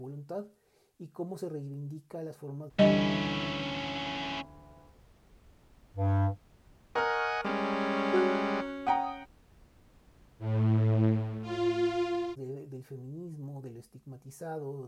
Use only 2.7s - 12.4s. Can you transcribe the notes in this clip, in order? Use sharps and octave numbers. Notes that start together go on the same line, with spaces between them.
D2 D3 E3 G3 C#4 E4 D#5
G2
A#4 D#5 F#5 G#5 C#6 F6
G3 G#3 C#4
F#4 C#5 F#6
F#5 G5 A#5 D#6
A2
F4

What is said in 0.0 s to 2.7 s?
voluntad, y cómo se reivindica las formas